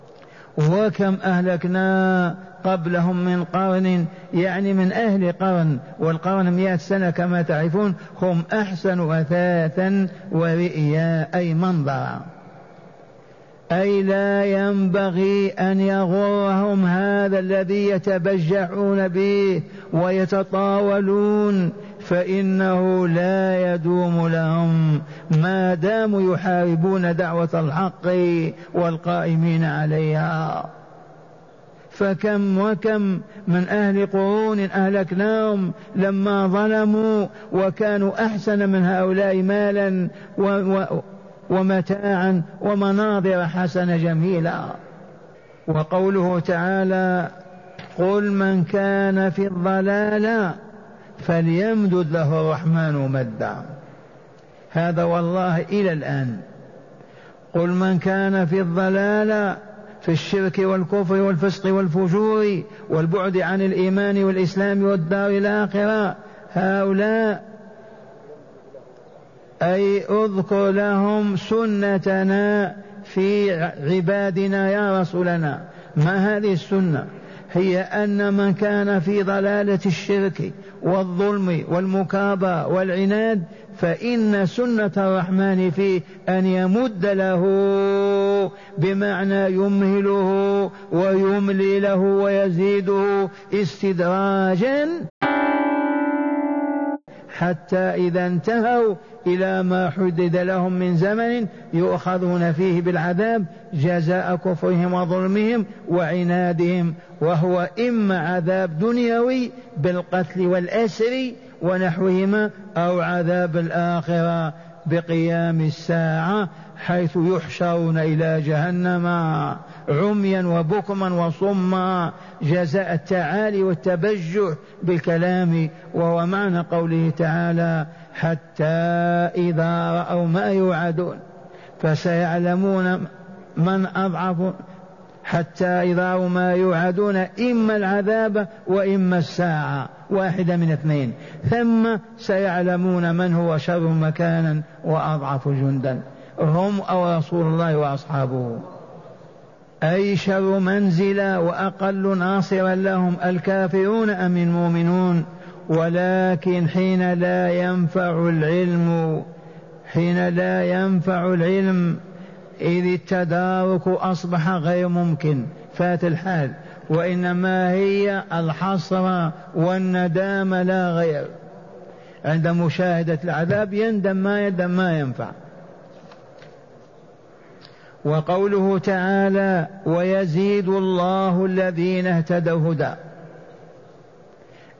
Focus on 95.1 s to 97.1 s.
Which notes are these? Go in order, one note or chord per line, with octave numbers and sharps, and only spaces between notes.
C#4 D4 E4 G4